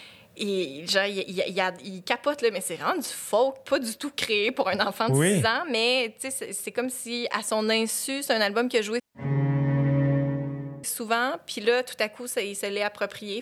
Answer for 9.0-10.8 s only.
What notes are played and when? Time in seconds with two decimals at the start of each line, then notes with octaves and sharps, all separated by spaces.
9.19 D#2 C#3